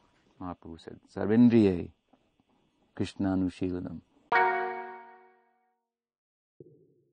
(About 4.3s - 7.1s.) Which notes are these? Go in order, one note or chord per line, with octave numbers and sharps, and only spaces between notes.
A#3 F#4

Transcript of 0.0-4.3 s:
Mahaprabhu said, Sarvendriye Krishnanushilanam.